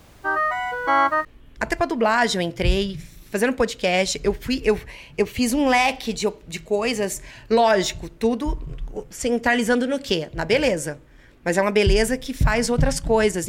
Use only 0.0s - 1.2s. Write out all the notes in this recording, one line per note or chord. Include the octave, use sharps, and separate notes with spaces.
D#4 G4
D#5
F#5 B5
B4
C#4 E4 B5 C#6
D#4 D#5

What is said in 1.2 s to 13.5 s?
Até pra dublagem eu entrei, fazendo podcast. Eu fui, eu, eu fiz um leque de, de coisas, lógico, tudo centralizando no quê? Na beleza. Mas é uma beleza que faz outras coisas.